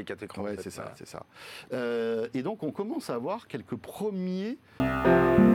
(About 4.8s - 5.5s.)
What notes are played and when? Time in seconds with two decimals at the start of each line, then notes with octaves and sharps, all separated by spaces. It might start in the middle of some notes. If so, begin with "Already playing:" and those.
Already playing: C2
5.04 C3 F3
5.38 G3 A#3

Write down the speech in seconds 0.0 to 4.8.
quatre écrans. Ouais, c'est ça, c'est ça. Euh, et donc on commence à avoir quelques premiers